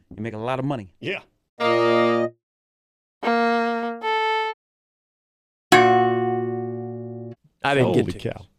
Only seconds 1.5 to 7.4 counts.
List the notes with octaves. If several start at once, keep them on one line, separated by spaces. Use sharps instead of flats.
A#2 A#3 D#5
A#3
A4
A#2 F#4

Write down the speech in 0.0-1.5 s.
You make a lot of money. yeah.